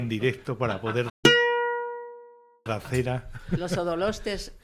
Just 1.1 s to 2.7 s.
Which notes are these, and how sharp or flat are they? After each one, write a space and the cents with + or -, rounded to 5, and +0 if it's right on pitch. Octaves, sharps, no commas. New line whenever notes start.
A#4 +45